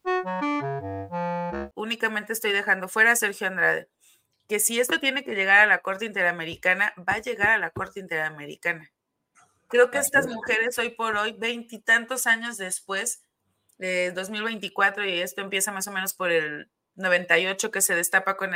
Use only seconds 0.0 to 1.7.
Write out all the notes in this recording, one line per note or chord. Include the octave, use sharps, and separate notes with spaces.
F#4
F#3
D4
C#3
G2
F3
C#2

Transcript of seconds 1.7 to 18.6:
únicamente estoy dejando fuera a Sergio Andrade, que si esto tiene que llegar a la Corte Interamericana, va a llegar a la Corte Interamericana. Creo que estas mujeres hoy por hoy, veintitantos años después, de 2024, y esto empieza más o menos por el 98 que se destapa con